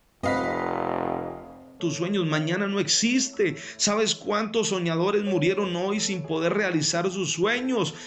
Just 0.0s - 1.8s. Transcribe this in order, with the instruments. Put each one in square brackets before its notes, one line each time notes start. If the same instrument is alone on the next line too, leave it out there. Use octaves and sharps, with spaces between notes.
[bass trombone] F1 [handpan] C4 B4 F#5 [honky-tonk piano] D#5 F5 B6